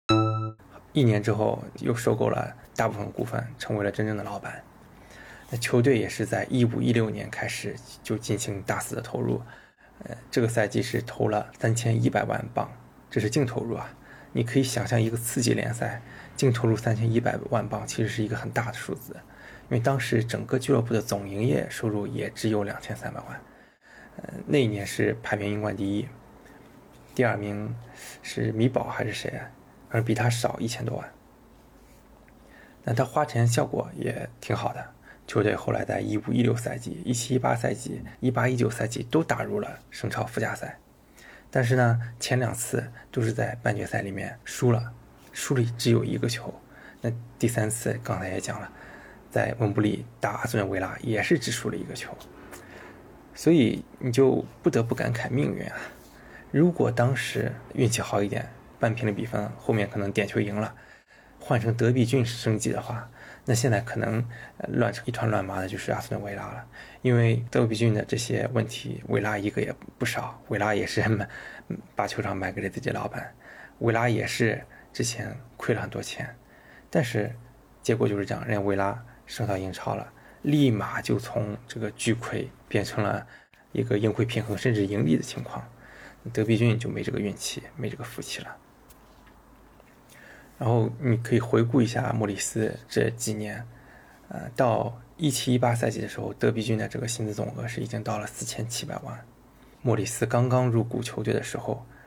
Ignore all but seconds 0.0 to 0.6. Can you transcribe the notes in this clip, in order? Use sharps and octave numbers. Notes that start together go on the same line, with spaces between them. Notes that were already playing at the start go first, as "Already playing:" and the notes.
A2 E6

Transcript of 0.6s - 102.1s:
一年之后又收购了大部分股份，成为了真正的老板。那球队也是在一五一六年开始就进行大肆的投入，呃，这个赛季是投了三千一百万镑，这是净投入啊。你可以想象一个次级联赛净投入三千一百万镑，其实是一个很大的数字，因为当时整个俱乐部的总营业收入也只有两千三百万，呃，那一年是排名英冠第一，第二名是米堡还是谁啊？而比他少一千多万，那他花钱效果也挺好的。球队后来在一五一六赛季、一七一八赛季、一八一九赛季都打入了省超附加赛，但是呢，前两次都是在半决赛里面输了，输了只有一个球。那第三次刚才也讲了，在温布利打阿斯顿维拉也是只输了一个球，所以你就不得不感慨命运啊！如果当时运气好一点，扳平了比分，后面可能点球赢了，换成德比郡升级的话。那现在可能乱成一团乱麻的，就是阿斯顿维拉了，因为德比郡的这些问题，维拉一个也不少。维拉也是把球场卖给了自己老板，维拉也是之前亏了很多钱，但是结果就是这样，人家维拉升到英超了，立马就从这个巨亏变成了一个盈亏平衡甚至盈利的情况。德比郡就没这个运气，没这个福气了。然后你可以回顾一下莫里斯这几年，呃，到一七一八赛季的时候，德比郡的这个薪资总额是已经到了四千七百万。莫里斯刚刚入股球队的时候，